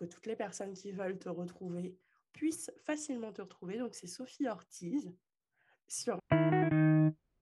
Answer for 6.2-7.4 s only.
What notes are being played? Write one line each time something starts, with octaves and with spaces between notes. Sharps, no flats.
D#3 E4
F#4
E4
D#3 D#4